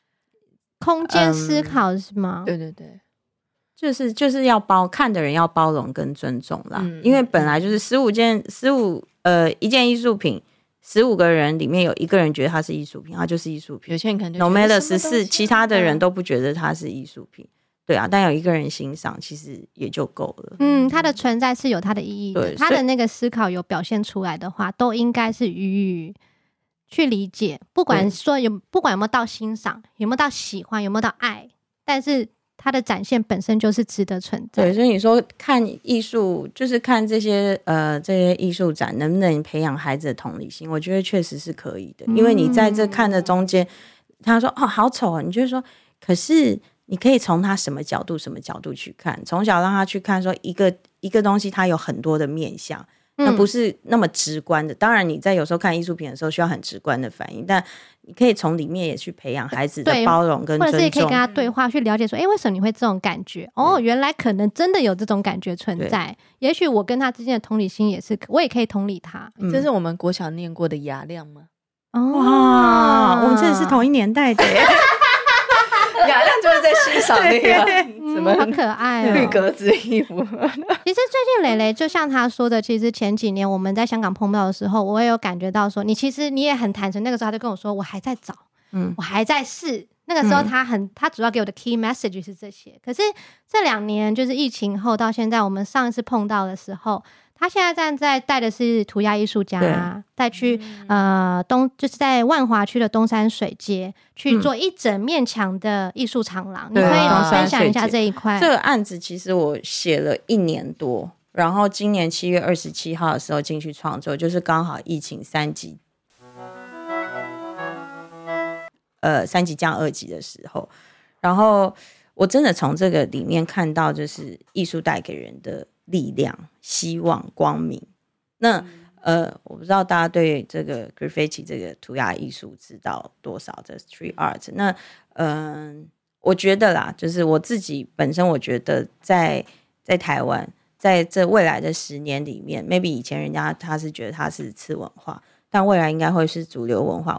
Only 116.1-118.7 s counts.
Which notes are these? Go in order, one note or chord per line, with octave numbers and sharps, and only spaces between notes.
B2
F#3
B3
E4
F#3 E5
B2 F#5
E5
E4
F#3
E3 C#5
C#4
E3
E3
E4 E5
E3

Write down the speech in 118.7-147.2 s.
呃三级降二级的时候，然后我真的从这个里面看到，就是艺术带给人的力量、希望、光明。那。呃，我不知道大家对这个 graffiti 这个涂鸦艺术知道多少？这 street art，那 嗯、我觉得啦，就是我自己本身，我觉得在 在台湾，在这未来的十年里面，maybe 以前人家他是觉得他是次文化，但未来应该会是主流文化。